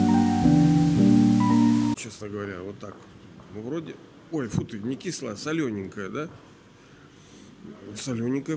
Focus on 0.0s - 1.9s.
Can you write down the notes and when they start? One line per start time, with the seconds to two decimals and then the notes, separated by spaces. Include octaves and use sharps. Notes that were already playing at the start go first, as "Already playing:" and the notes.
Already playing: G2 F#3 A#3 D4 F#5
0.09 A#5
0.14 G5
0.42 D2 C#3 E3 B3 D4
0.95 A#2 G3 A#3 D4
1.40 B5
1.50 A#2 A#3 D4 A#5